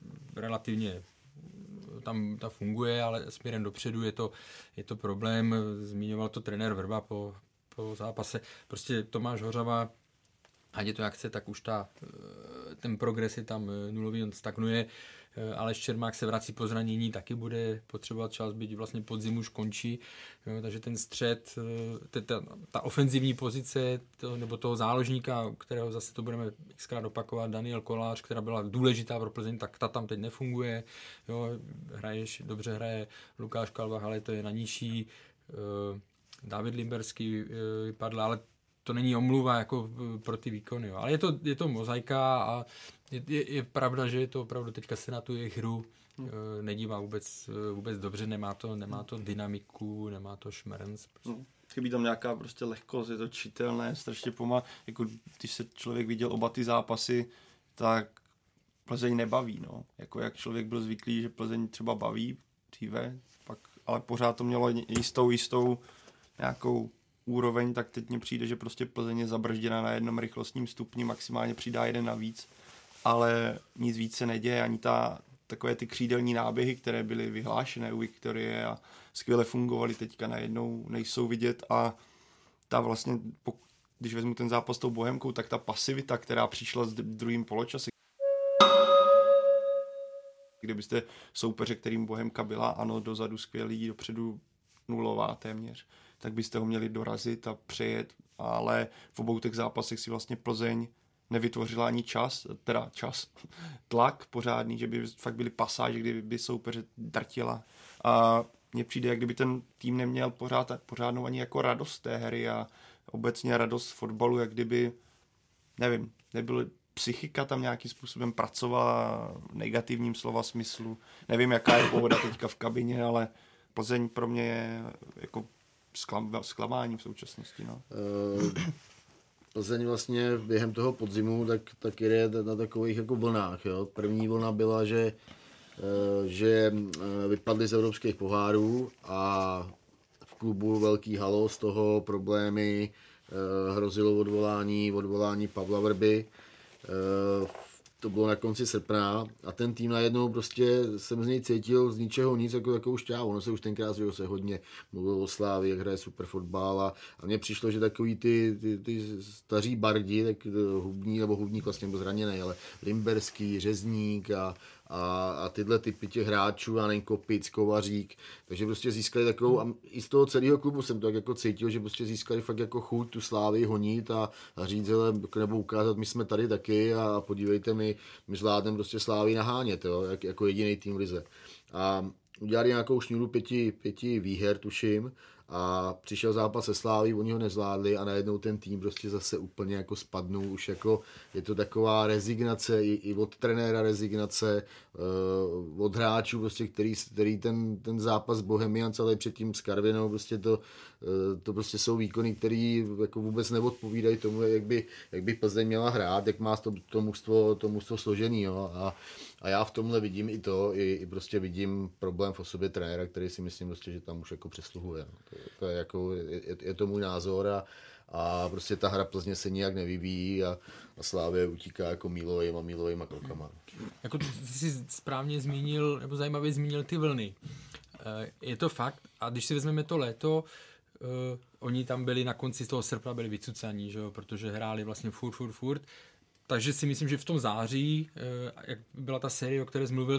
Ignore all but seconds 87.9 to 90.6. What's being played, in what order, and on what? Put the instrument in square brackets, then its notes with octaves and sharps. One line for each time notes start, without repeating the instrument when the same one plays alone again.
[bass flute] C#5
[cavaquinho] D#6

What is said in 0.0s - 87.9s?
relativně tam ta funguje, ale směrem dopředu je to, je to problém. Zmiňoval to trenér Vrba po, po zápase. Prostě Tomáš Hořava ať je to jak chce, tak už ta, eh, ten progres je tam eh, nulový, on stagnuje. Eh, ale Čermák se vrací po zranění, taky bude potřebovat čas, byť vlastně podzim už končí. Jo, takže ten střed, ta, ta ofenzivní pozice to, nebo toho záložníka, kterého zase to budeme xkrát opakovat, Daniel Kolář, která byla důležitá pro Plzeň, tak ta tam teď nefunguje. Jo, hraješ, dobře hraje Lukáš Kalva, ale to je na nižší. David Limberský vypadl, ale to není omluva jako pro ty výkony, jo. ale je to, je to mozaika a je, je, je pravda, že je to opravdu teďka se na tu jejich hru hmm. nedívá vůbec, vůbec dobře, nemá to, nemá to dynamiku, nemá to šmerns. Prostě. Hmm. Chybí tam nějaká prostě lehkost, je to čitelné, strašně pomal. Jako když se člověk viděl oba ty zápasy, tak Plzeň nebaví, no. Jako jak člověk byl zvyklý, že Plzeň třeba baví dříve, pak, ale pořád to mělo jistou, jistou nějakou úroveň, tak teď mně přijde, že prostě Plzeň je zabržděna na jednom rychlostním stupni, maximálně přidá jeden navíc, ale nic víc se neděje, ani ta, takové ty křídelní náběhy, které byly vyhlášené u Viktorie a skvěle fungovaly, teďka najednou nejsou vidět a ta vlastně, když vezmu ten zápas s tou Bohemkou, tak ta pasivita, která přišla s druhým poločase,